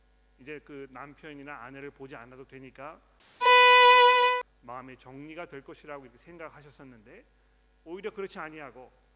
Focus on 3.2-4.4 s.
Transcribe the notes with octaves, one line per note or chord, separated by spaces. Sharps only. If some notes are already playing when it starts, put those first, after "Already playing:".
B4